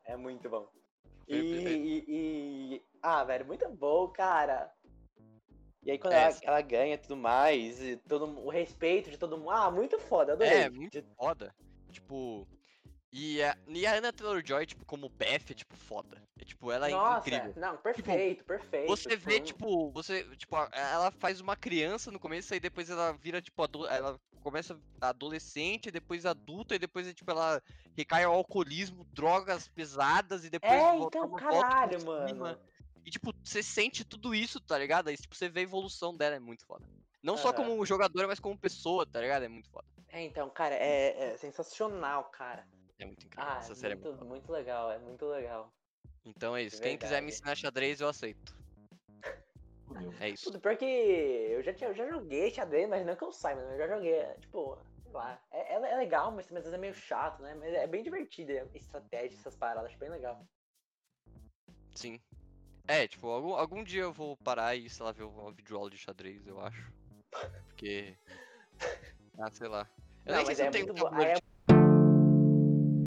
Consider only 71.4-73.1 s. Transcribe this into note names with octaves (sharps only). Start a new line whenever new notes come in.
D3 F3 A3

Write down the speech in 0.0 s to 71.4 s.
É muito bom. E, e- e- Ah, velho, muito bom, cara. E aí quando É, ela, ela ganha e tudo mais, e todo, o respeito de todo mundo. Ah, muito foda, adorei. É, muito foda. Tipo. E a, e a Anna Taylor-Joy, tipo, como Beth, é, tipo, foda. É, tipo, ela é Nossa, incrível. não, perfeito, perfeito. Você vê, tipo, você, tipo, ela faz uma criança no começo, aí depois ela vira, tipo, ela começa adolescente, depois adulta, e depois, tipo, ela recai ao alcoolismo, drogas pesadas, e depois É, volta- então, caralho, mano. E, tipo, você sente tudo isso, tá ligado? Aí, tipo, você vê a evolução dela, é muito foda. Não só como jogadora, mas como pessoa, tá ligado? É muito foda. É, então, cara, é, é sensacional, cara. É muito incrível. Ah, Essa é série é muito muito, muito legal, é muito legal. Então é isso. Quem quiser me ensinar xadrez, eu aceito. Fudeu. É isso. Tudo pior que eu já, tinha- eu já joguei xadrez, mas não que eu saiba, mas eu já joguei. é, Tipo, sei lá. É, é, é legal, mas, às vezes é meio chato, né? Mas é bem divertido a estratégia, essas paradas, acho bem legal. Sim. É, tipo, algum, algum dia eu vou parar e, sei lá, ver uma videoaula de xadrez, eu acho. Porque. Ah, sei lá. Eu Não, nem sei se é eu tenho muito muito bo- aí é de